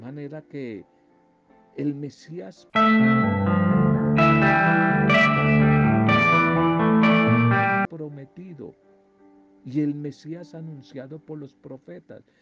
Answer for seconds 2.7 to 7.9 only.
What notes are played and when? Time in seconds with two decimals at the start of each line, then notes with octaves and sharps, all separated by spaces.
2.75 A3 E5
3.00 C2
3.24 G2
3.46 F3
3.71 D2
3.95 D2
4.18 E3 E5
4.42 G3
4.66 E3
4.90 D2
5.10 D5
5.13 D2 E5
5.37 D2
5.61 G3
5.84 A2
6.08 E2 D5
6.32 E3
6.56 E3
6.79 A3
7.03 A3 D5
7.27 A#2
7.51 G3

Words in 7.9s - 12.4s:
prometido y el Mesías anunciado por los profetas